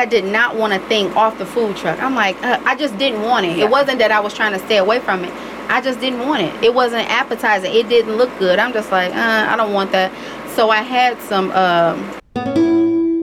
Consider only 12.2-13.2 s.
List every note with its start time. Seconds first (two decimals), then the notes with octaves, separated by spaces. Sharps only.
12.36 B3
12.46 C#4
12.56 E4